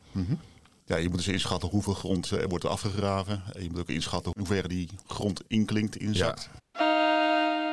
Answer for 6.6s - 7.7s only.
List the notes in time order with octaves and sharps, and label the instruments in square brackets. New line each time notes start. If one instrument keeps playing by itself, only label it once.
[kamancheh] D#4 F5